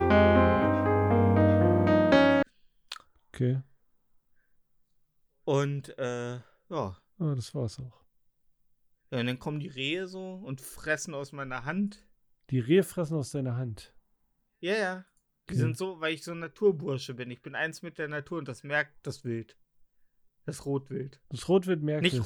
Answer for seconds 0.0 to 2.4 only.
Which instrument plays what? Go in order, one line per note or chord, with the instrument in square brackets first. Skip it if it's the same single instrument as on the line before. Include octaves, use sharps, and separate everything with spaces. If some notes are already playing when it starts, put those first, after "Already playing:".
Already playing: [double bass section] F2 [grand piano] G4
[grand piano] G#3
C4
[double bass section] G2 [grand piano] D#4
[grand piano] G#4
A#3
D#4
F3
D#4
C#4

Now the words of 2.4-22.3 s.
Okay. und äh, ja. Ah, das war's auch. Ja, und dann kommen die Rehe so und fressen aus meiner Hand. Die Rehe fressen aus deiner Hand. Ja, ja. Die Okay. sind so, weil ich so ein Naturbursche bin. Ich bin eins mit der Natur und das merkt das Wild. Das Rotwild. Das Rotwild merkt Nicht es.